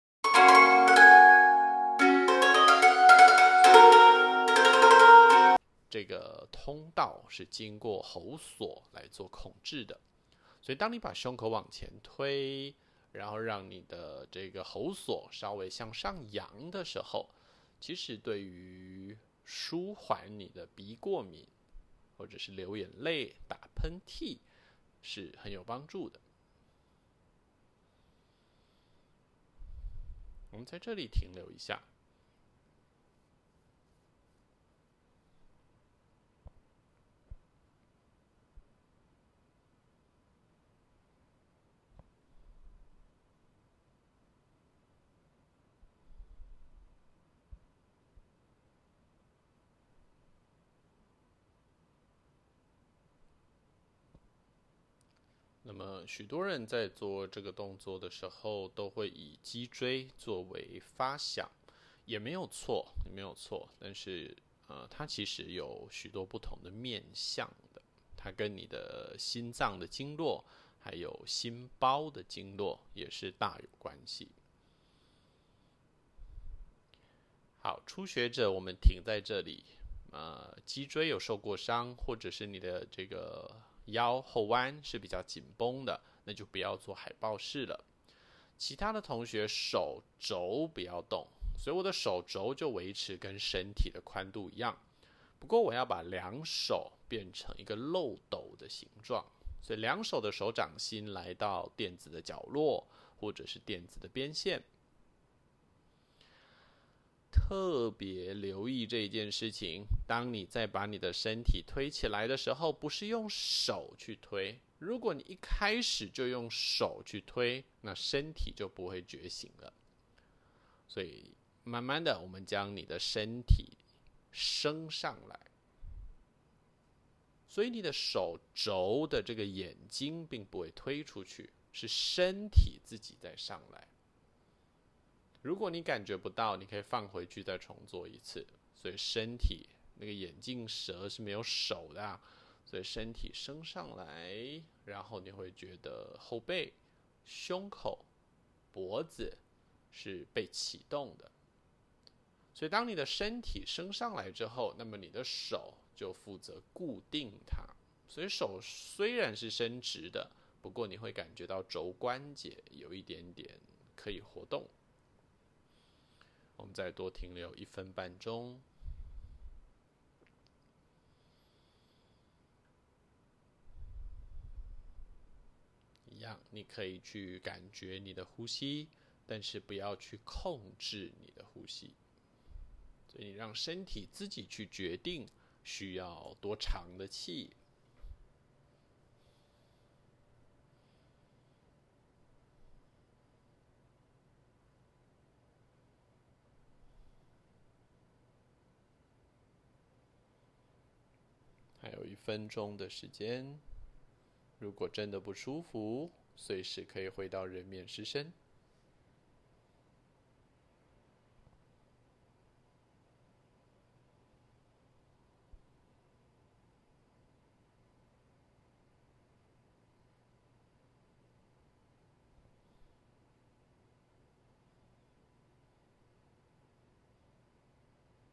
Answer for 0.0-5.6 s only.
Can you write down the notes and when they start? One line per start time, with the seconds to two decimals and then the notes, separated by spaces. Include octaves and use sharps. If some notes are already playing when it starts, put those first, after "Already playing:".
0.24 C#6
0.34 A#3 C#4 F#4 C6
0.48 C6
0.55 C#6
0.88 F#5
0.96 G#5
1.99 C#4 F#4
2.28 C5
2.42 C#5
2.54 D#5
2.68 F5
2.82 F#5
3.09 F5
3.19 F#5
3.28 F5
3.38 F#5
3.64 C4 D#4 F#4 C5
3.74 A#4
3.92 A#4
4.48 A#4
4.56 C5
4.65 A#4
4.73 C5
4.82 A#4
4.91 C5
4.99 A#4
5.30 C4 D#4 F#4 C5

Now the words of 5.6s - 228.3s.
这个通道是经过喉锁来做控制的，所以当你把胸口往前推。然后让你的这个喉锁稍微向上扬的时候，其实对于舒缓你的鼻过敏，或者是流眼泪、打喷嚏，是很有帮助的。我们在这里停留一下。那么，许多人在做这个动作的时候，都会以脊椎作为发想，也没有错，也没有错。但是，呃，它其实有许多不同的面向的，它跟你的心脏的经络，还有心包的经络也是大有关系。好，初学者，我们停在这里。呃，脊椎有受过伤，或者是你的这个。腰后弯是比较紧绷的，那就不要做海豹式了。其他的同学手肘不要动，所以我的手肘就维持跟身体的宽度一样。不过我要把两手变成一个漏斗的形状，所以两手的手掌心来到垫子的角落，或者是垫子的边线。特别留意这件事情。当你在把你的身体推起来的时候，不是用手去推。如果你一开始就用手去推，那身体就不会觉醒了。所以，慢慢的，我们将你的身体升上来。所以，你的手肘的这个眼睛并不会推出去，是身体自己在上来。如果你感觉不到，你可以放回去再重做一次。所以身体那个眼镜蛇是没有手的啊，所以身体升上来，然后你会觉得后背、胸口、脖子是被启动的。所以当你的身体升上来之后，那么你的手就负责固定它。所以手虽然是伸直的，不过你会感觉到肘关节有一点点可以活动。我们再多停留一分半钟，一样，你可以去感觉你的呼吸，但是不要去控制你的呼吸。所以你让身体自己去决定需要多长的气。还有一分钟的时间，如果真的不舒服，随时可以回到人面狮身。